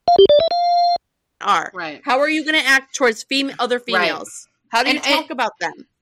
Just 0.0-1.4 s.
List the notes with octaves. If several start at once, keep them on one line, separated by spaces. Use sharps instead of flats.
F5
G4
D5
E5
F5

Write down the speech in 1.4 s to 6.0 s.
are." Right? How are you going to act towards fem- other females? Right. How do you and, talk and, about them?